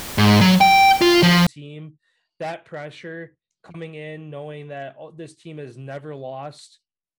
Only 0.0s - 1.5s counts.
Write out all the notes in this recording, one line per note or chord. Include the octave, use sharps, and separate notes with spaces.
G#2
F#3
G5
F4
F3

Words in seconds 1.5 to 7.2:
team, that pressure coming in, knowing that this team has never lost